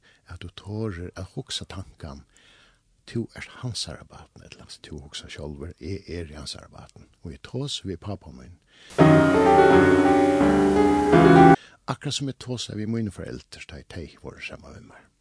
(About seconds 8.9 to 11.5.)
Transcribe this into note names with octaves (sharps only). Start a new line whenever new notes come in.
F#2 D#3 F#3 D#5
A4
G4
F#4
F#2 D3 F#3
G4
D2 D3 G3
G#4
G#4
C#2 C#3 E3 F4
F#4
G4